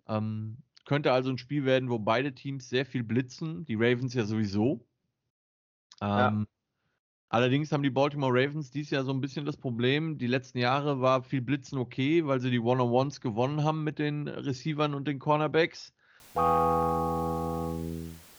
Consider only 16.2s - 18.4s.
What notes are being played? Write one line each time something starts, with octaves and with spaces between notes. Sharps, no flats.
E2 B4 F5 G5 G#5 C#6 D#6